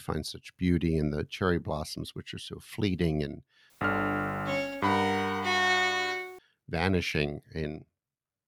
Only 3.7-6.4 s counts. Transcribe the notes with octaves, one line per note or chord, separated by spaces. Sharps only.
G1 D3 F6
C#4 C#5
G2 A#4 F#5 B5
F#4